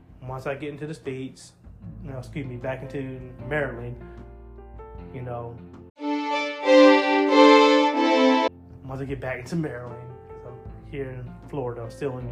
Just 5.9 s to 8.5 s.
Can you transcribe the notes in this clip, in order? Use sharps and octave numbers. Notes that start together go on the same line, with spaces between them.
D4 A4
D5
D4 G4 C5
D4 A4 C5
C4 E4 A4